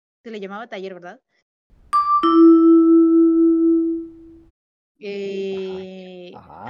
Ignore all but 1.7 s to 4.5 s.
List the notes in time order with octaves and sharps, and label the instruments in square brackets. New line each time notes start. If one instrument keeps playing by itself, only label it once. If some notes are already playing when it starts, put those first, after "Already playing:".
[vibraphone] D6
E4